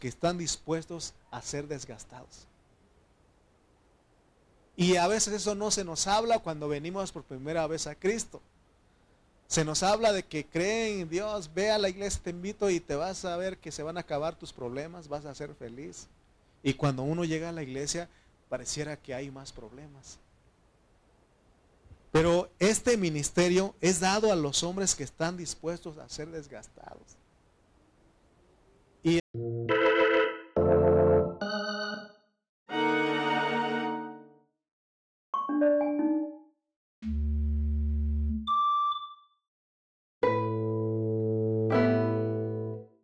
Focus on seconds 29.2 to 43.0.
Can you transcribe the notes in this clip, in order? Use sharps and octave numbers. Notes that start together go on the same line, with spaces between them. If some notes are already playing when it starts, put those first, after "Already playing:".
A#2
E4 A4 B4 C5
F2 D3 F3 A3
G#3 F#6
D3 A#3 D#4 F#5 A#5
C#6
D4
D5
G#5
D#4
D2
D6
A2 B4
B3 E4 G4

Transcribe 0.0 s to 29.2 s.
que están dispuestos a ser desgastados. Y a veces eso no se nos habla cuando venimos por primera vez a Cristo. Se nos habla de que creen en Dios, ve a la iglesia, te invito y te vas a ver que se van a acabar tus problemas, vas a ser feliz. Y cuando uno llega a la iglesia, pareciera que hay más problemas. Pero este ministerio es dado a los hombres que están dispuestos a ser desgastados. Y